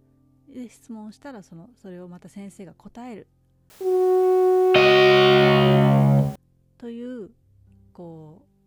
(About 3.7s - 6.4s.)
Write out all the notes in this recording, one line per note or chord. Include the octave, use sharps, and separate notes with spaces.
F#4
C#2 D#5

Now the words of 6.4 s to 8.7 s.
というこ